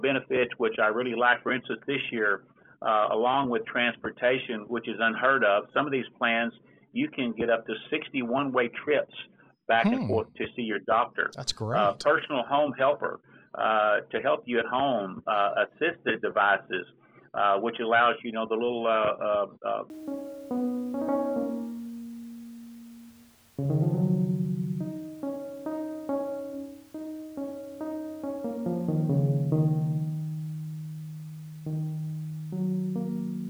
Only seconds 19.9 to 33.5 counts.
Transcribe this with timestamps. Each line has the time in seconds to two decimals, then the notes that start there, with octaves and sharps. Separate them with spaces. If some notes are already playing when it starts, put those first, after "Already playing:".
Already playing: D#4
20.08 C#4
20.51 B3
20.94 C#4
21.01 D#4
21.09 C#4
21.36 A#3
23.59 C#3
23.70 D#3
23.82 F3
23.94 F#3
24.81 D#4
25.23 C#4
25.66 D#4
26.09 C#4
26.94 D#4
27.38 C#4
27.81 D#4
28.24 C#4
28.44 A#3
28.66 F3
28.88 D#3
29.09 C#3
29.52 D#3
31.67 D#3
32.52 F#3
32.96 A#3